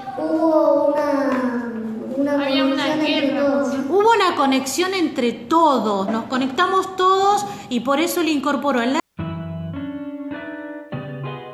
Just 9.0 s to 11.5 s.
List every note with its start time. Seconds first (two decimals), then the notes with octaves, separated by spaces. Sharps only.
9.19 F#2 E3 E4
9.73 C#4 D4
10.31 D4 D#4 B4 D5 E5
10.92 C#3 B3 G4 D5
11.23 F4 G4 G#4 B4 D#5 F#5